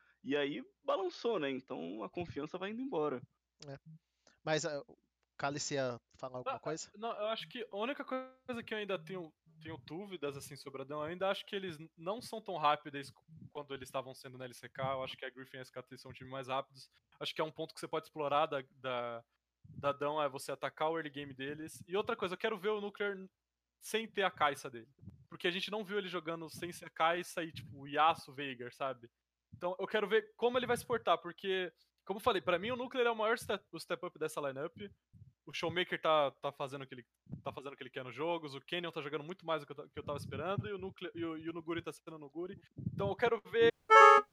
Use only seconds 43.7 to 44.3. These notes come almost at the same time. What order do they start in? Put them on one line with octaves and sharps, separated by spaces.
A4 C#5 G#4